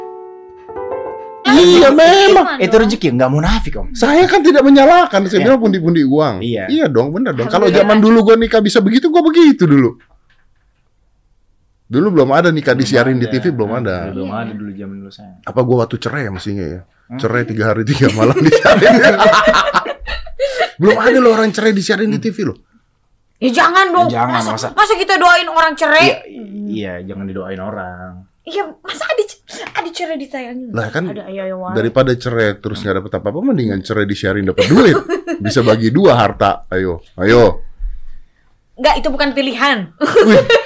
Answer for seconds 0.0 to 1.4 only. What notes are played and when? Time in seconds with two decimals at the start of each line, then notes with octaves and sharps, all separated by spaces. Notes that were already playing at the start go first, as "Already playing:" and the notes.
Already playing: F#4 A4
0.69 A4
0.76 G4 B4
0.91 A4 C5
1.06 A4 C5